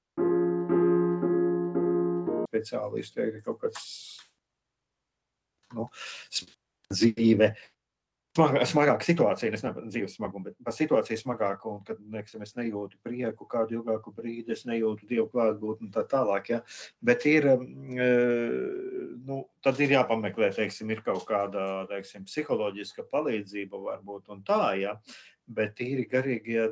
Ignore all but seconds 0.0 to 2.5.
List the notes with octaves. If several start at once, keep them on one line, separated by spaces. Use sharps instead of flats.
F3 C#4 F4 G#4
F3 C#4 F4 G#4
F3 C#4 F4 G#4
F3 C#4 F4 G#4
F3 A#3 D#4 G#4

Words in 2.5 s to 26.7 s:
speciālists, ja ir kaut kāds nu, dzīve smagāka situācija, es nezinu, dzīves smagumu, bet par situāciju smagāku, un kad, neksim, es nejūtu prieku kādu ilgāku brīdi, es nejūtu Dievu klātbūtni un tā tālāk, ja, bet ir, mm, nu, tad ir jāpameklē, teiksim, ir kaut kāda, teiksim, psiholoģiska palīdzība varbūt tā, ja, bet tīri garīgajā